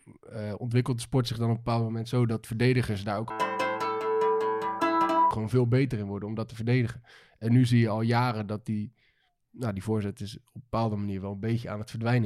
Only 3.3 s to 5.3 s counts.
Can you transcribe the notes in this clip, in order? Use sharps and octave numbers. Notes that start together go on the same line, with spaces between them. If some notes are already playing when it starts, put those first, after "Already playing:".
Already playing: A2
G3 C5
A2 C5
G3 A4
A2
G3
A2
G3
A2 E4
G3
E4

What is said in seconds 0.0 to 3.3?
eh, ontwikkelt de sport zich dan op een bepaald moment zo dat verdedigers daar ook